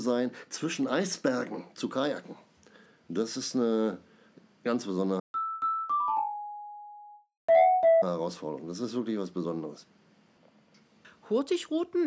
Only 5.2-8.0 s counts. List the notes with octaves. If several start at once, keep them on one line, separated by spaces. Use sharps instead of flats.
E6
E6
D6
B5
A5
G#5
E5
F#5
E5